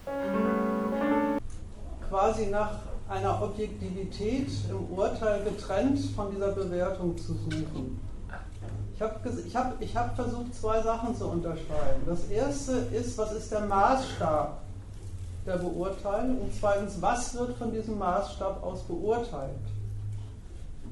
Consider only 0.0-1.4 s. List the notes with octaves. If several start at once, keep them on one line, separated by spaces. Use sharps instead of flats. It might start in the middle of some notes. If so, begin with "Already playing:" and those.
C#4
G3
A3
B3
A3
C#4
D4
A4